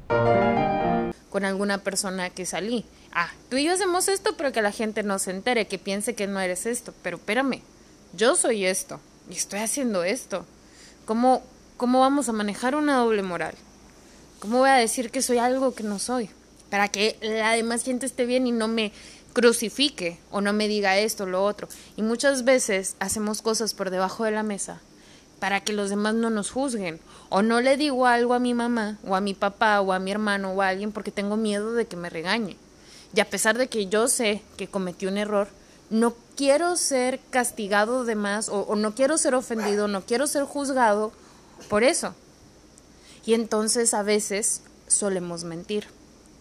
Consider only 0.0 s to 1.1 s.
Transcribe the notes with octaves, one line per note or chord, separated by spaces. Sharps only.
A#2 A#4 D5
D5 F5
G3 A#3
F5 G#5
D3 D#5 G5
F3 A#3